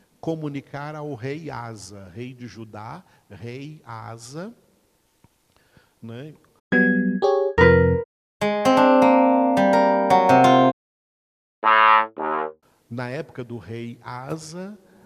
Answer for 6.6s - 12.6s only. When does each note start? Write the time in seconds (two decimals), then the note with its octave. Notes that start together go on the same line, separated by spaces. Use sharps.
6.72 F#3 G3 B3 G#6
7.22 G4 G#4 C#5
7.58 F2 C3 F3 A#4 B4
8.41 G#3
8.65 C4
8.77 D4
9.02 A#3
9.57 G3
9.73 A#4
10.10 F#3
10.29 C3
10.44 F4
11.64 A2
12.17 D#2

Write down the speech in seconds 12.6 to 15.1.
Na época do rei Asa,